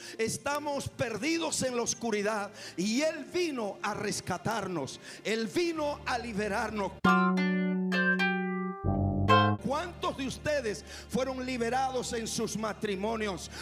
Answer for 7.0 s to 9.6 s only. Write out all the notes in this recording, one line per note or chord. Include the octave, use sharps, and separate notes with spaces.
F#3 F4 D6 E6
D4
C5 D5 G6
G4
F#1 G2
G#2 A3 C5 F5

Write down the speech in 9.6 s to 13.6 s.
¿Cuántos de ustedes fueron liberados en sus matrimonios?